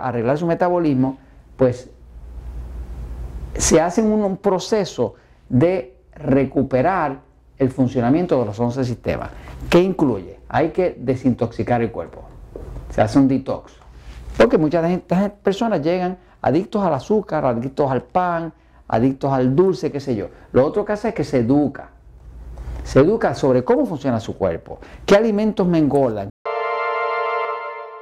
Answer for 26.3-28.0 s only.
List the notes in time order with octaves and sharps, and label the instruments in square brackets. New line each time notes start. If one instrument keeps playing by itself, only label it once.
[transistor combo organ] A4 A#4 D5 E5 F5 C6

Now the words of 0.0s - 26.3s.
a arreglar su metabolismo, pues se hace un, proceso de recuperar el funcionamiento de los 11 sistemas. ¿Qué incluye? Hay que desintoxicar el cuerpo. Se hace un detox. Porque muchas de estas personas llegan adictos al azúcar, adictos al pan, adictos al dulce, qué sé yo. Lo otro que hace es que se educa se educa sobre cómo funciona su cuerpo, qué alimentos me engordan,